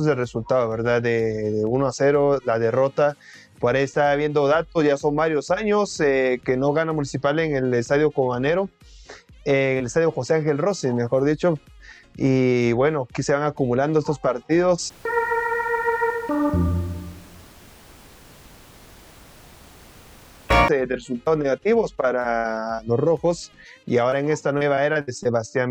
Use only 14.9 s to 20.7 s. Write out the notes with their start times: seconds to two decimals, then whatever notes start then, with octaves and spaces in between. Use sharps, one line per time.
15.05 A#4
16.29 D4
16.53 F2
20.50 A#1 D#3 A#3 D4 F4 A#4 C#5 D5